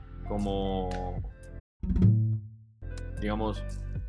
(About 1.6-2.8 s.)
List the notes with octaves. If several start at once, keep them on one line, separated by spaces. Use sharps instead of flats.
F#3
B3
F#3
A2